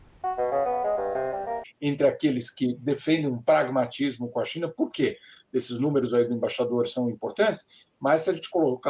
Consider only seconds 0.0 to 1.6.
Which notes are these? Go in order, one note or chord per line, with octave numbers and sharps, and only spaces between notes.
F#4
B2
C#3
B3
G#3
G2
C3
G3
A#3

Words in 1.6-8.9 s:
entre aqueles que defendem um pragmatismo com a China, por quê? Esses números aí do embaixador são importantes, mas se a gente colocar